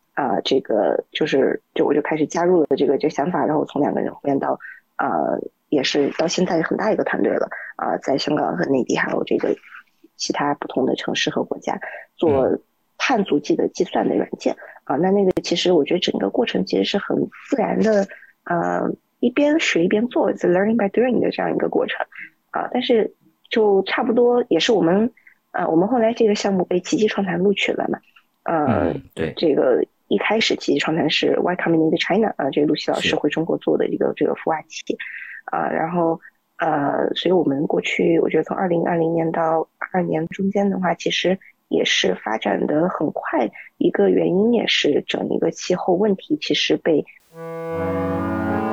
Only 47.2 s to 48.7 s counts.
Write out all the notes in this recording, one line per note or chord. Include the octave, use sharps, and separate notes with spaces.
E3
F#2
A2
G#3